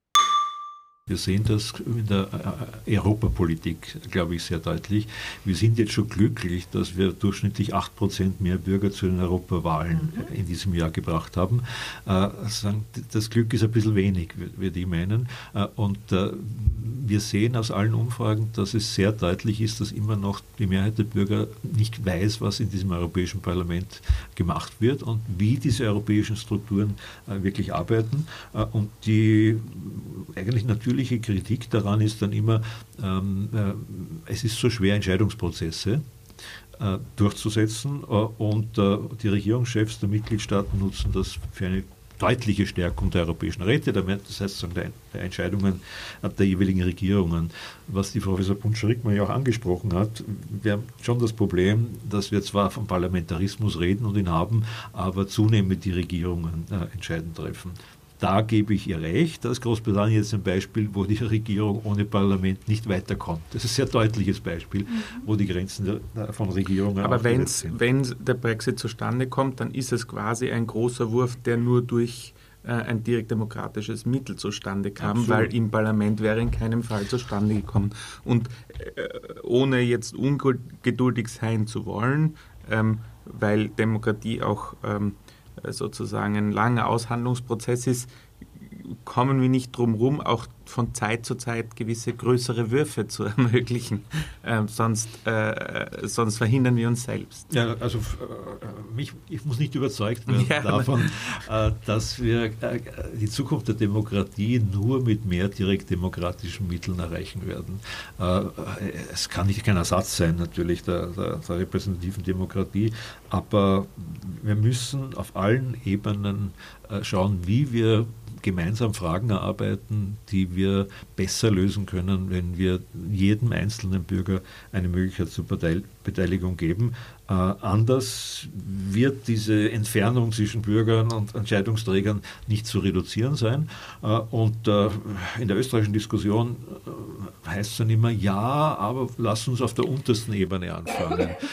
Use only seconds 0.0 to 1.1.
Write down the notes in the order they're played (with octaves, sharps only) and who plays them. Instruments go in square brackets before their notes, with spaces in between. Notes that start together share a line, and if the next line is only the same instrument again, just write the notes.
[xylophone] D6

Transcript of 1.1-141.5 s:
Wir sehen das in der äh, Europapolitik, glaube ich, sehr deutlich. Wir sind jetzt schon glücklich, dass wir durchschnittlich 8% mehr Bürger zu den Europawahlen mhm. in diesem Jahr gebracht haben. Äh, das Glück ist ein bisschen wenig, würde ich meinen. Äh, und wir sehen aus allen Umfragen, dass es sehr deutlich ist, dass immer noch die Mehrheit der Bürger nicht weiß, was in diesem Europäischen Parlament gemacht wird und wie diese europäischen Strukturen wirklich arbeiten. Und die eigentlich natürliche Kritik daran ist dann immer, ähm, äh, es ist so schwer, Entscheidungsprozesse äh, durchzusetzen äh, und äh, die Regierungschefs der Mitgliedstaaten nutzen das für eine deutliche Stärkung der europäischen Räte, das heißt der Entscheidungen der jeweiligen Regierungen. Was die Professor Punscherickmann ja auch angesprochen hat, wir haben schon das Problem, dass wir zwar vom Parlamentarismus reden und ihn haben, aber zunehmend die Regierungen äh, entscheidend treffen. Da gebe ich ihr recht. Das Großbritannien jetzt ein Beispiel, wo die Regierung ohne Parlament nicht weiterkommt. Das ist ein sehr deutliches Beispiel, mhm. wo die Grenzen der, von Regierungen Aber wenn der Brexit zustande kommt, dann ist es quasi ein großer Wurf, der nur durch äh, ein direkt demokratisches Mittel zustande kam, Absolut. weil im Parlament wäre in keinem Fall zustande gekommen. Und äh, ohne jetzt ungeduldig sein zu wollen, ähm, weil Demokratie auch ähm, sozusagen ein langer Aushandlungsprozess ist, kommen wir nicht drum herum, auch von Zeit zu Zeit gewisse größere Würfe zu ermöglichen. Ähm, sonst, äh, sonst verhindern wir uns selbst. Ja, also äh, mich, ich muss nicht überzeugt werden ja. davon, äh, dass wir äh, die Zukunft der Demokratie nur mit mehr direkt demokratischen Mitteln erreichen werden. Äh, es kann nicht kein Ersatz sein, natürlich, der, der, der repräsentativen Demokratie, aber wir müssen auf allen Ebenen äh, schauen, wie wir gemeinsam Fragen erarbeiten, die wir besser lösen können, wenn wir jedem einzelnen Bürger eine Möglichkeit zur Beteiligung geben. Äh, anders wird diese Entfernung zwischen Bürgern und Entscheidungsträgern nicht zu reduzieren sein. Äh, und äh, in der österreichischen Diskussion äh, heißt es dann immer, ja, aber lass uns auf der untersten Ebene anfangen.